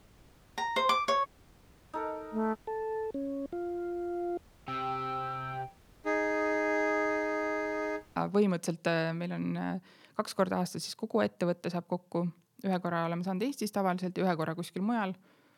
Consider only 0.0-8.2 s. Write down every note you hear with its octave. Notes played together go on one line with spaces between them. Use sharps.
A#5
C5
D6
C#5
D#4 A4 A#4
A3
A4
C#4
F4
C3 G5 E6
D#4 G#4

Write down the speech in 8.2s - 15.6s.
aga põhimõtteliselt meil on kaks korda aastas siis kogu ettevõte saab kokku ühe korra oleme saanud Eestis tavaliselt ja ühe korra kuskil mujal.